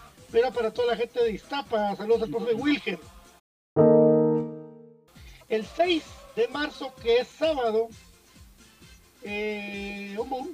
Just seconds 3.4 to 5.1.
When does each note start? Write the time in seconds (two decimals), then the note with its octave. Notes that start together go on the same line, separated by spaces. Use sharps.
3.76 D#3 A#3 D#4 A4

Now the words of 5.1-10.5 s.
El 6 de marzo, que es sábado. Eh,